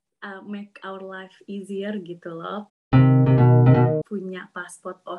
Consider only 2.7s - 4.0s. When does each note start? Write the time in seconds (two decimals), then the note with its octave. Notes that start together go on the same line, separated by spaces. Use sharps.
2.93 C3 D#3
3.26 C3
3.38 B2
3.66 C3
3.75 B2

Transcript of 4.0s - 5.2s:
Punya paspor